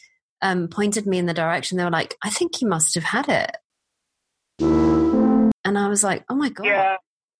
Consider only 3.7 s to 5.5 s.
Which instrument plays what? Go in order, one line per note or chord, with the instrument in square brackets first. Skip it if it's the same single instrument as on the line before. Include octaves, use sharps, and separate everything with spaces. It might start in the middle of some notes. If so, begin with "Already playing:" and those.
[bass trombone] D#2 [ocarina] E4
[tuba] A3 [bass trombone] C4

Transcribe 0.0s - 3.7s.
um, pointed me in the direction. They were like, I think you must have had it.